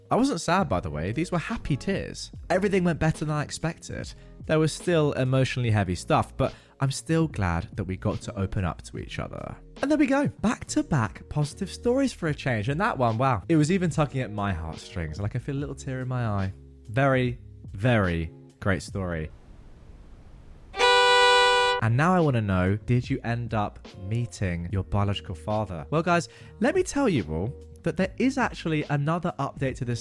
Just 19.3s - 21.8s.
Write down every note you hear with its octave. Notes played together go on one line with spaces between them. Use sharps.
G4 B4